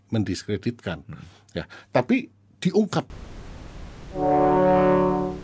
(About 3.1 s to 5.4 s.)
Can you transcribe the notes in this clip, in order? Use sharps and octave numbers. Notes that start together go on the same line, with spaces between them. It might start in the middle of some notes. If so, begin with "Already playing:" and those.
D3 F#3